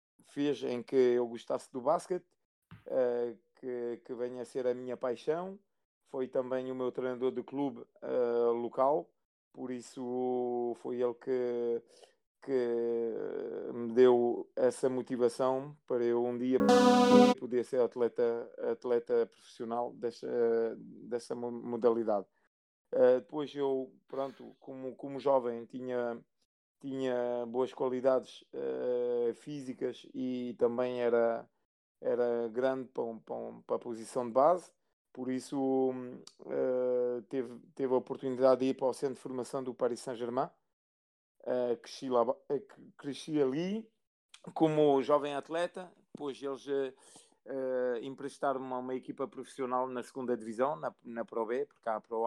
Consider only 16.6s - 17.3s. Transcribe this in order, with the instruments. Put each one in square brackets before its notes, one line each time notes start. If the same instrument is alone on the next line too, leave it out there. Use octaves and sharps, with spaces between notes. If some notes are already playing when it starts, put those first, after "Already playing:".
Already playing: [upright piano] G#3 C#4 B4
[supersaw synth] B3
[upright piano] G#3 C#4 B4